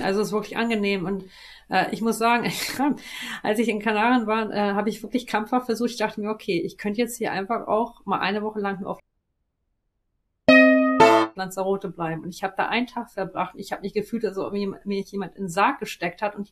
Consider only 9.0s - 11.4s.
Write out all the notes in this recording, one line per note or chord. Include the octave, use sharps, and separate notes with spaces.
C4 D#5
A2 E4 A4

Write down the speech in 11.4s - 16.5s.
Lanzarote bleiben. Und ich habe da einen Tag verbracht. Ich habe mich gefühlt, als ob mir jemand in den Sarg gesteckt hat und die